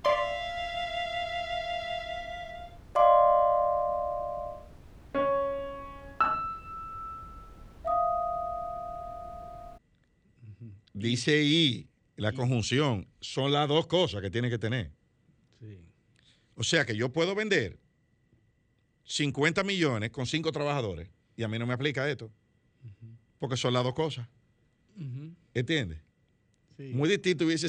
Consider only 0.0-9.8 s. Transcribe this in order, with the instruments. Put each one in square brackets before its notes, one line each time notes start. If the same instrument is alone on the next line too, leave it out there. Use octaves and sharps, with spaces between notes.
[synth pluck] D5 C6 [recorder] E5 [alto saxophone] F5
[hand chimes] D5 D#5 F5 C6 D6
[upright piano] C#4
E6
[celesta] E5 F5 D#6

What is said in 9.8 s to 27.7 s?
Dice y, la conjunción, son las dos cosas que tienen que tener. Sí. O sea que yo puedo vender 50 millones con 5 trabajadores y a mí no me aplica esto. Porque son las dos cosas. Ujú. ¿Entiendes? Sí. Muy distinto hubiese